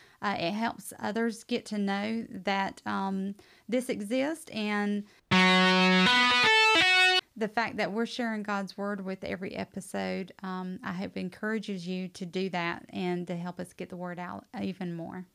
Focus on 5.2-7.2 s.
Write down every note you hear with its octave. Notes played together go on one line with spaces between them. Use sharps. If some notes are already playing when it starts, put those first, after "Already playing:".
F#3
B3
B4
A4
E4
F#4